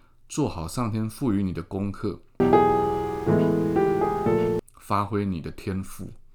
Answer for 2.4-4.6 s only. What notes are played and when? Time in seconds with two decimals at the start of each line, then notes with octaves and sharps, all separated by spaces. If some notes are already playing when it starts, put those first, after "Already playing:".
Already playing: E2 B2 F#3 G4
2.53 G#4
3.26 A2 E3 G#3 B3
3.76 G4
4.01 G#4
4.25 A#2 F3 A3 A4